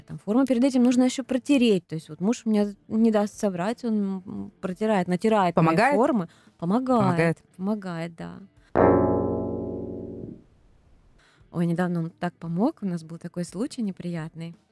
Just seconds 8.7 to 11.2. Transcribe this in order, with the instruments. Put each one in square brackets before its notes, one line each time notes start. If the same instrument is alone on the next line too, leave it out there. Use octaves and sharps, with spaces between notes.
[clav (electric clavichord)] A#1 F#2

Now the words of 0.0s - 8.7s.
А там форму перед этим нужно еще протереть. То есть вот муж меня не даст соврать, он протирает, натирает Помогает? формы. Помогает. Помогает? Помогает, да.